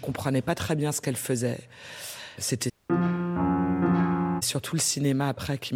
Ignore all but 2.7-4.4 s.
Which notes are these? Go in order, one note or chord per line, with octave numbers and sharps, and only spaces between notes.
F3
F#2
F3